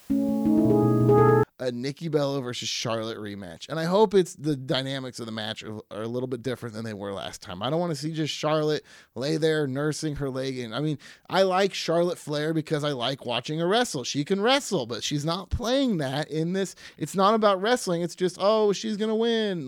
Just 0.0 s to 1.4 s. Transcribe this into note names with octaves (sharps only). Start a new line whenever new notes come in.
A3 C#4
A3
A3 D#4
E4
B2
G#4
B2
B2
G#4
B2 A4
A4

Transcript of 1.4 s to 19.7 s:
a Nikki Bella versus Charlotte rematch. And I hope it's the dynamics of the match are, a little bit different than they were last time. I don't want to see just Charlotte lay there nursing her leg in. I mean, I like Charlotte Flair because I like watching her wrestle. She can wrestle, but she's not playing that in this. It's not about wrestling. It's just, oh, she's going to win.